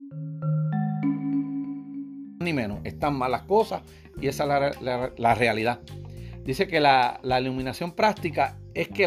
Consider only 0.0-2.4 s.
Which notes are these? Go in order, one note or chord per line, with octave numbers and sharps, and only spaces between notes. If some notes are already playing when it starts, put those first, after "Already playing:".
Already playing: C#4
D#3
D#3
G#3
C#4
C#4
C#4
C#4
G#3